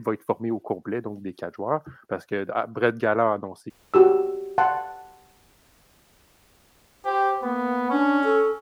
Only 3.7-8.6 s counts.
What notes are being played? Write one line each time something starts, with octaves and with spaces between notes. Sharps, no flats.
F#4 G4 E6
F#5 A5 C6
G4 C5
A#3 B3
C#4 D4
A4